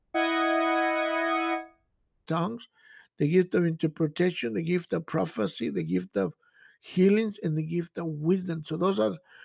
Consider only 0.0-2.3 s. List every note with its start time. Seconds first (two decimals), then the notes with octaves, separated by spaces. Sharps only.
0.14 E4 D#5 F#5 D#6 G#6 C#7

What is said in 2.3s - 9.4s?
tongues, the gift of interpretation, the gift of prophecy, the gift of healings, and the gift of wisdom. So those are